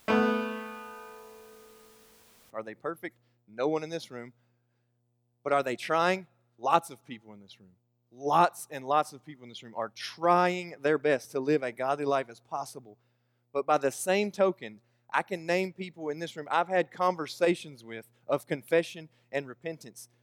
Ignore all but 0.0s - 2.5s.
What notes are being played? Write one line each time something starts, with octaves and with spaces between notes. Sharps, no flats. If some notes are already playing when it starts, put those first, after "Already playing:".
A3 B3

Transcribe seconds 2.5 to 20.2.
Are they perfect? No one in this room. But are they trying? Lots of people in this room lots and lots of people in this room are trying their best to live a godly life as possible. But by the same token, I can name people in this room I've had conversations with of confession and repentance.